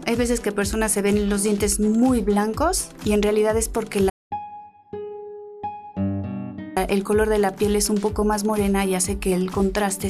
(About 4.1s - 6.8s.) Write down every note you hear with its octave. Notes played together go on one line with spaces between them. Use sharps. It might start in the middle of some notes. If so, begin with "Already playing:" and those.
G#5
G#4
G#5
G2
B2
D#4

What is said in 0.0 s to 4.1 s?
Hay veces que personas se ven los dientes muy blancos y en realidad es porque